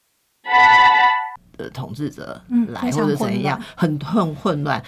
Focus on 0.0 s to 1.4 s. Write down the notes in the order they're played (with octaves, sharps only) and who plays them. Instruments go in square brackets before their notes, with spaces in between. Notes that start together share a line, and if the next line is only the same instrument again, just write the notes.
[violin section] F#5 A5 B5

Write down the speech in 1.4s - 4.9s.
呃，统治者来或者怎样，很很混乱。